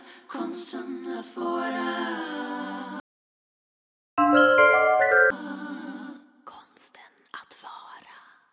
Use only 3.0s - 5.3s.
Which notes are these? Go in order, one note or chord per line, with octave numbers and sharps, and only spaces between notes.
D4 F5 C6 E6 E7
C5 D5 F6 G#6 F#7 G7
A4 D5 C6 F6 C7 D7
D#5 F#5 D6
C#5 F#6 A6 B6
A4 C5 F6 G6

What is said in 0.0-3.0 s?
konsten att vara.